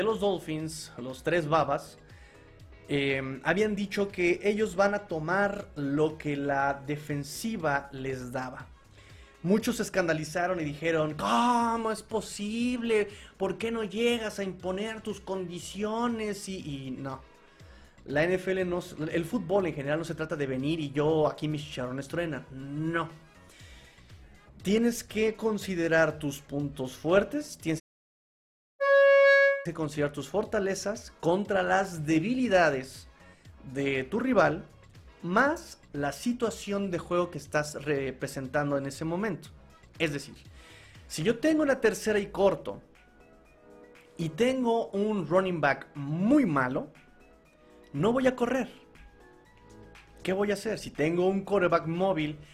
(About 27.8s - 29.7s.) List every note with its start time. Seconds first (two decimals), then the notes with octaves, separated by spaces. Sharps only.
28.82 C#5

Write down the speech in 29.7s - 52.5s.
que considerar tus fortalezas contra las debilidades de tu rival, más la situación de juego que estás representando en ese momento. Es decir, si yo tengo una tercera y corto y tengo un running back muy malo, no voy a correr ¿qué voy a hacer? Si tengo un quarterback móvil